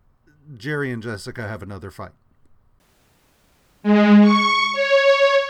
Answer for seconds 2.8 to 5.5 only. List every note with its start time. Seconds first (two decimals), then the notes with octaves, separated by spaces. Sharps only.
3.83 G#3
4.21 C#6
4.73 C#5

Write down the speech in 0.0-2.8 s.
Jerry and Jessica have another fight.